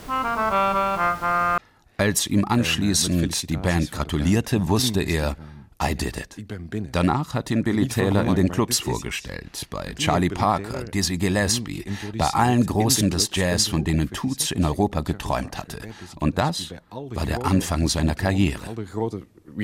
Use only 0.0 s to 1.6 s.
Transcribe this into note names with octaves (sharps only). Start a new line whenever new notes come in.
C4
A#3
A3
G3
G3
F3
F3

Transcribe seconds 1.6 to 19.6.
Als ihm anschließend die Band gratulierte, wusste er, I did it. Danach hat ihn Billy Taylor in den Clubs vorgestellt, bei Charlie Parker, Dizzy Gillespie, bei allen Großen des Jazz, von denen Toots in Europa geträumt hatte. Und das war der Anfang seiner Karriere.